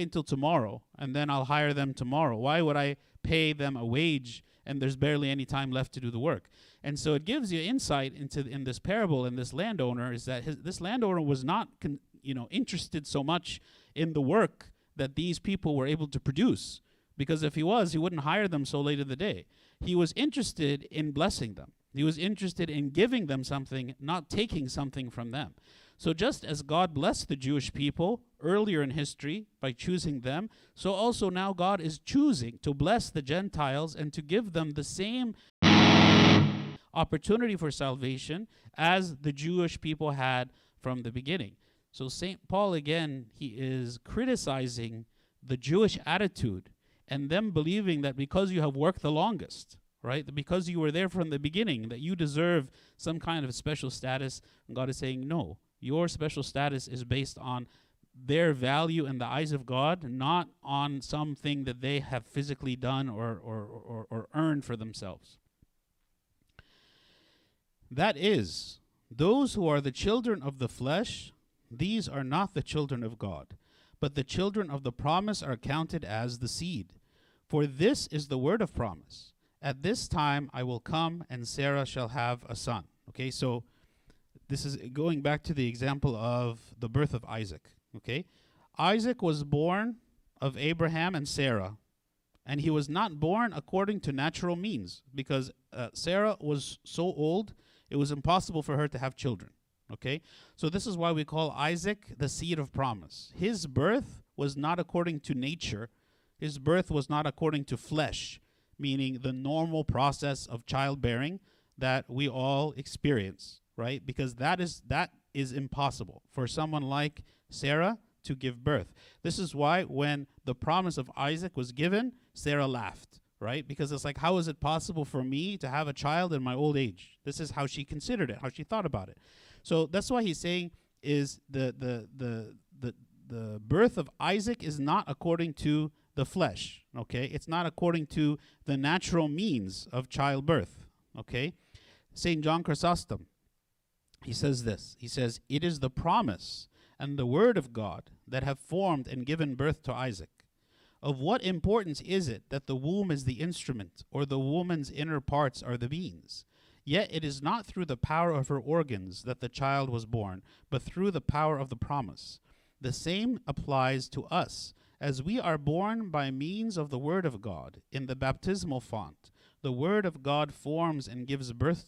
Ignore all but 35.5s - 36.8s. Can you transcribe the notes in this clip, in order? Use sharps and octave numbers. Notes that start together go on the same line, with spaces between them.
E2 G#2